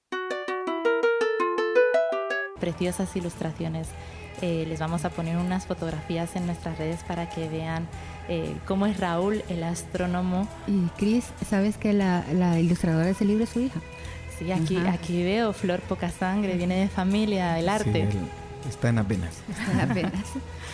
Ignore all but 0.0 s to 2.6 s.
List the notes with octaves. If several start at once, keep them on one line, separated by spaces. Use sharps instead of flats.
F#4
D5
F#4
E4
A#4
A#4
A4
F4
A4
B4
E5
G4
C#5